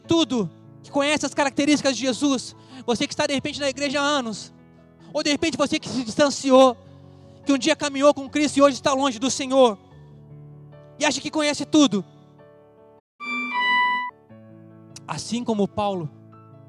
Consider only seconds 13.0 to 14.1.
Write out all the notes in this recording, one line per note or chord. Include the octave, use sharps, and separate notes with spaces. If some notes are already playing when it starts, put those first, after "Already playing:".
D6
B5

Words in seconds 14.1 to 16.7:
assim como Paulo